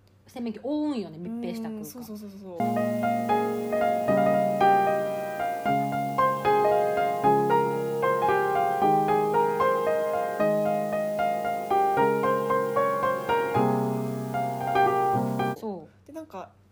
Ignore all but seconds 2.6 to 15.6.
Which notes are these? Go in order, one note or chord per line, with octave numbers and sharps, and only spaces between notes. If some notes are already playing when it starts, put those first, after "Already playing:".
Already playing: A#2 G#3 F5
D#5
F5
G#4 G#5
D#5
F5
C#3 G3 A#3 D#5
F5
D#5
F5
G4 G5
D#5
F5
C#3 G#3 F5
F5
C5 C6
G#4 G#5
D#5
F5
F5
C#3 F3 G#3 G#4 G#5
A#4 A#5
C5 C6
G#5
G4 G5
F5
D#3 G#3 G4 G5
G#4 G#5
A#4 A#5
C5 C6
D#5
F5
D#3 G#3 D#5
F5
D#5
F5
F5
G4 G5
C#3 G#3 A#4 A#5
C5 C6
C5 C6
C#5 C#6
C5 C6
A#4 A#5
C3 G3 A#3 G#4 G#5
F5
G5
F5
G4 G5
G4 G5
C3 G3 A#3
G4 G5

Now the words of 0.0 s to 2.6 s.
う洗面器覆うんよね密閉した空間、うん。そうそうそうそう。